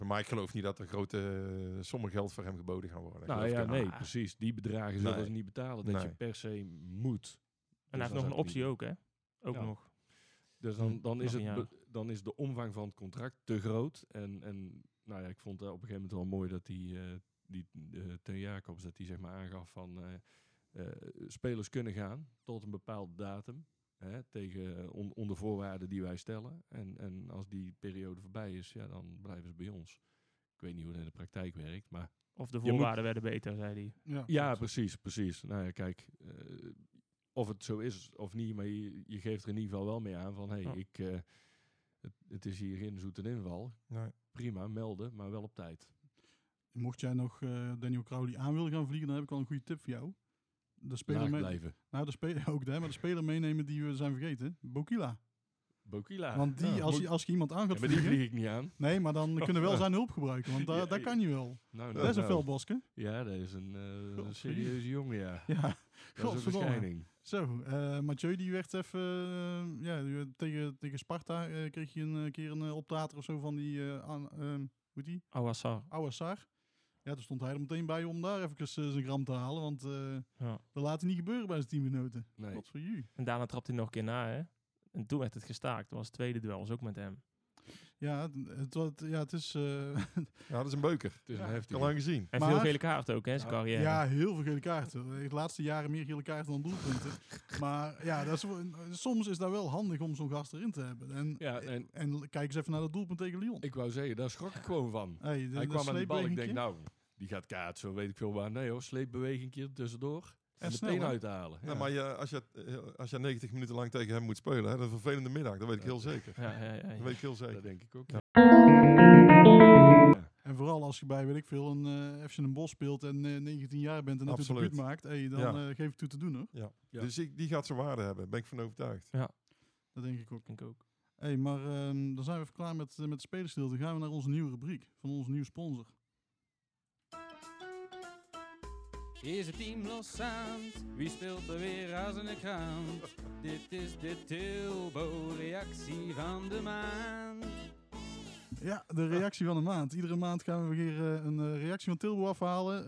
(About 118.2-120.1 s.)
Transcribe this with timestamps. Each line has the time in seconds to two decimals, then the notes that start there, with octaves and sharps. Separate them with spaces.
118.37 A#3 B3
118.52 E4
118.68 D3
118.83 D3
118.98 F3 A#3
119.14 D3
119.29 F3 D#4
119.45 A3
119.60 A3 E4
119.75 C#3
119.90 D3